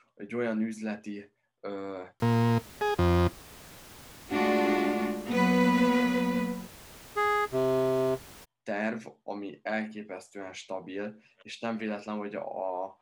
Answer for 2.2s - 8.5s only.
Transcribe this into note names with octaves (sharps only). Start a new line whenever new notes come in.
A#2
G#4
F2
G#3 A3 D4 F4 F#4
F#3 A#3 B3 B4
G#4
C3